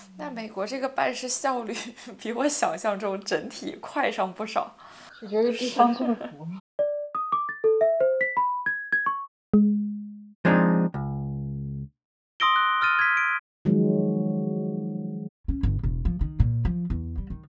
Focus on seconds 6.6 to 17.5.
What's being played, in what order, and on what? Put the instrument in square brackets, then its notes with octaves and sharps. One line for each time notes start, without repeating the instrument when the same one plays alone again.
[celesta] D5
D#6
D6
A6
A4
E5
C5
B6
B5
G#6
G#6
C#6
[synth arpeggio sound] G#3
[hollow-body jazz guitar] F3 G#3 C4 D4 D#4
C#2
[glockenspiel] C6 D#6 E6 A#6 D7 G7
F#6
E6 F6 A6 D#7
G#6 B6
D7
[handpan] D#3 F3 F#3 G#3
[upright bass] C#4
G1
E1
F3
D#3
A#2
F3
E2
G3
D#3